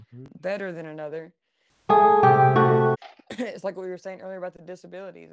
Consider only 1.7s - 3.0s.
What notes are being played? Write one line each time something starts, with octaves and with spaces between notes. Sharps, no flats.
A3 G#4
C3 G4
A3 F#4